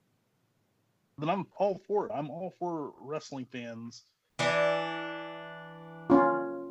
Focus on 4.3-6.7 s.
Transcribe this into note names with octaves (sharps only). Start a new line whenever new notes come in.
E3 D4
C#4 F4